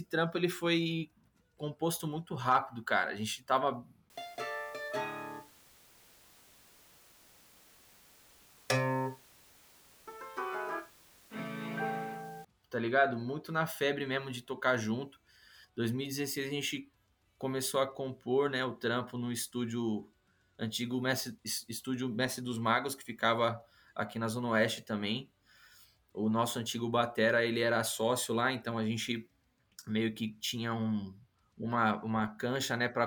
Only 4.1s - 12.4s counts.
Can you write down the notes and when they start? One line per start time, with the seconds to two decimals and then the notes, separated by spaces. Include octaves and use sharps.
4.17 F5
4.38 G4 A4 D5 F5
4.74 D5
4.94 A2 D3 G#4 D#5
8.70 C3
10.07 A4
10.21 C5
10.37 F#4 G4 A4 B4
10.52 G#3 F5
10.67 E4 G4 A4
11.31 C#3 E3 A3
11.77 A4 G5 G6